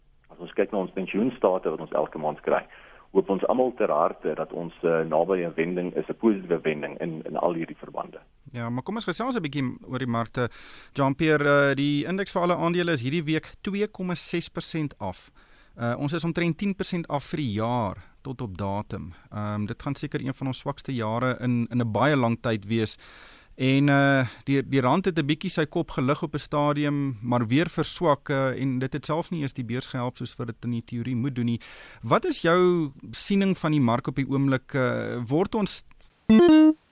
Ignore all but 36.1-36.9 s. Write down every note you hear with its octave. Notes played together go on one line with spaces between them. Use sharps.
A3
F4
D#4